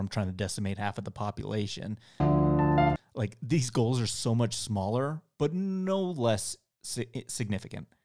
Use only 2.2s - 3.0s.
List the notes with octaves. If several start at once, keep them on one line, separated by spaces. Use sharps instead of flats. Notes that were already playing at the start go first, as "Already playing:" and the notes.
Already playing: D2 D3 F3
A5
F5